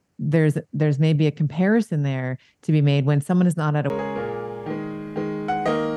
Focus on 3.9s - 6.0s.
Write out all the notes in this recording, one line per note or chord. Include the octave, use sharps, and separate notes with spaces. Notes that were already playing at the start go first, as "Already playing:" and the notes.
Already playing: C#3 G#3 A#4 C#5
G#4
A#2 A#3
D#3 G#3
D#3 G#3
F#5
D#3 A#3 D#5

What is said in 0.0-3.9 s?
there's there's maybe a comparison there to be made when someone is not at a